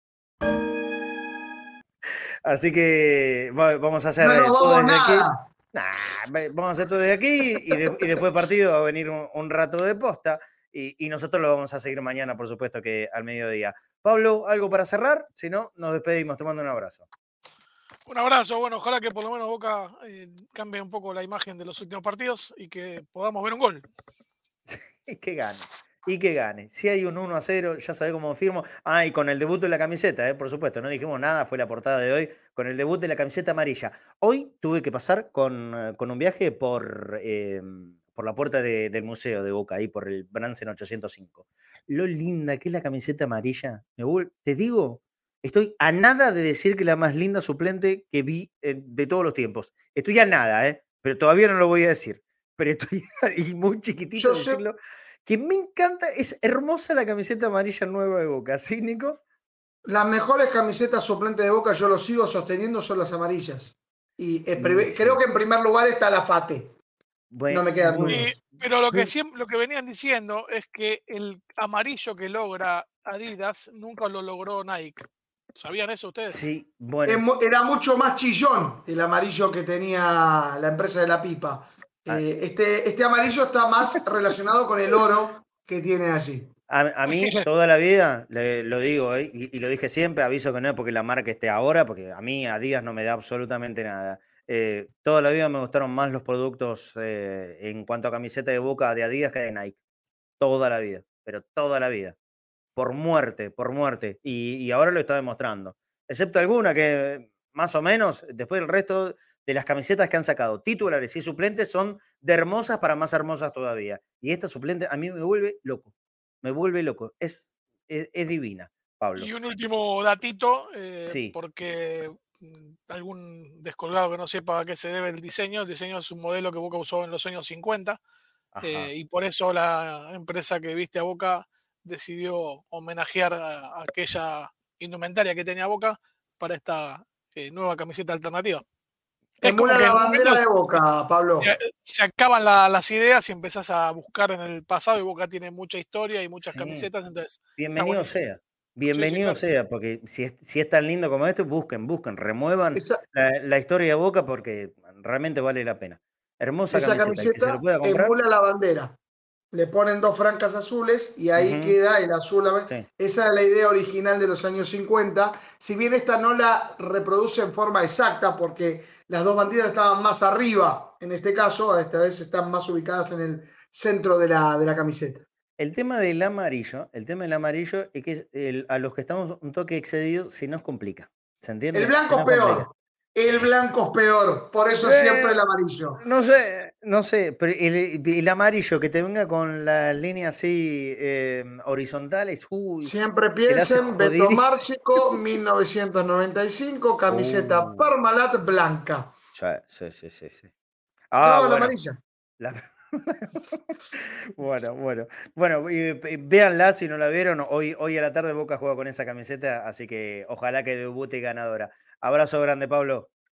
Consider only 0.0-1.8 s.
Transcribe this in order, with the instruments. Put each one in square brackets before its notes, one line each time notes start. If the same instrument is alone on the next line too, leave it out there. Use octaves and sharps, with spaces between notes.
[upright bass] A3 B3 [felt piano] D#4 A#4 [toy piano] D5 D6 [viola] G#5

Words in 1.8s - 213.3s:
Así que vamos a hacer todo desde aquí. vamos a hacer todo desde aquí y, después del partido va a venir un, rato de posta y, nosotros lo vamos a seguir mañana, por supuesto, que al mediodía. Pablo, ¿algo para cerrar? Si no, nos despedimos. Te mando un abrazo. Un abrazo. Bueno, ojalá que por lo menos Boca eh, cambie un poco la imagen de los últimos partidos y que podamos ver un gol. y que gane y que gane. Si hay un 1 a 0, ya sabe cómo firmo. Ah, y con el debut de la camiseta, eh, por supuesto, no dijimos nada, fue la portada de hoy, con el debut de la camiseta amarilla. Hoy tuve que pasar con, eh, con un viaje por, em, por la puerta del museo de Boca, ahí por el Bransen 805. Lo linda que es la camiseta amarilla. te digo, estoy a nada de decir que la más linda suplente que vi eh, de todos los tiempos. Estoy a nada, ¿eh? pero todavía no lo voy a decir. Pero estoy y muy chiquitito decirlo que me encanta, es hermosa la camiseta amarilla nueva de Boca, ¿sí, Nico? Las mejores camisetas suplentes de Boca, yo lo sigo sosteniendo, son las amarillas. Y creo que en primer lugar está la FATE. no me quedan dudas. Pero lo que, lo que venían diciendo es que el amarillo que logra Adidas nunca lo logró Nike. ¿Sabían eso ustedes? Sí, bueno. Era mucho más chillón el amarillo que tenía la empresa de la pipa. Ah. Eh, este, este amarillo está más relacionado con el oro que tiene allí. A, mí toda la vida, lo digo eh, y, lo dije siempre, aviso que no es porque la marca esté ahora, porque a mí a Díaz no me da absolutamente nada. Eh, toda la vida me gustaron más los productos en cuanto a camiseta de boca de Adidas que de Nike. Toda la vida, pero toda la vida. Por muerte, por muerte. Y, y ahora lo está demostrando. Excepto alguna que más o menos, después el resto de las camisetas que han sacado titulares y suplentes son de hermosas para más hermosas todavía. Y esta suplente a mí me vuelve loco, me vuelve loco, es, es, divina, Pablo. Y un último datito, eh, porque mm, algún descolgado que no sepa a qué se debe el diseño, el diseño es un modelo que Boca usó en los años 50 eh, y por eso la empresa que viste a Boca decidió homenajear a, aquella indumentaria que tenía Boca para esta eh, nueva camiseta alternativa. Es como la bandera de Boca, Pablo. Se, acaban las ideas y empezás a buscar en el pasado y Boca tiene mucha historia y muchas camisetas, entonces... Bienvenido sea. Bienvenido sea, porque si es, si es tan lindo como esto, busquen, busquen, remuevan la, historia de Boca porque realmente vale la pena. Hermosa Esa camiseta, emula la bandera. Le ponen dos francas azules y ahí queda el azul. Esa es la idea original de los años 50. Si bien esta no la reproduce en forma exacta, porque las dos bandidas estaban más arriba, en este caso, esta vez están más ubicadas en el centro de la, de la camiseta. El tema del amarillo, el tema del amarillo es que a los que estamos un toque excedidos se nos complica. ¿Se entiende? El blanco es peor. El blanco es peor, por eso siempre el amarillo. No sé, no sé, pero el, amarillo que te venga con la línea así eh, horizontales. siempre piensen, Beto Márcico, 1995, camiseta uh. Parmalat blanca. Sí, sí, sí, sí. Ah, no, la amarilla. bueno, bueno. Bueno, véanla si no la vieron. Hoy, hoy a la tarde Boca juega con esa camiseta, así que ojalá que debute ganadora. Abrazo grande, Pablo.